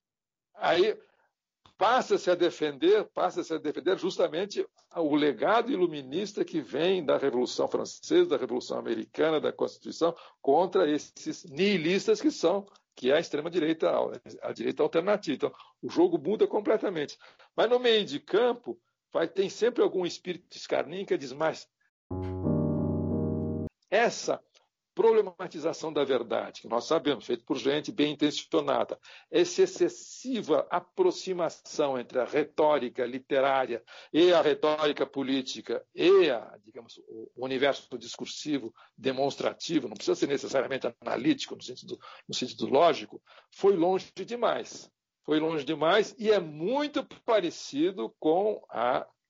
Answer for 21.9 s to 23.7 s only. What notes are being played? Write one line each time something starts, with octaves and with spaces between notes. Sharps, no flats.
F#2
D#3 G3 A#3 D4
F#2
D#3 G3 A#3 D4